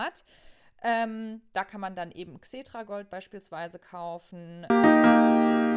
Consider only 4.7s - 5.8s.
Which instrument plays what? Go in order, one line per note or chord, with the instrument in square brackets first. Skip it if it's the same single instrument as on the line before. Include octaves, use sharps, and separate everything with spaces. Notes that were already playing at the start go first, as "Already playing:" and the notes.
Already playing: [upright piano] A#3 G4
D#4
A#3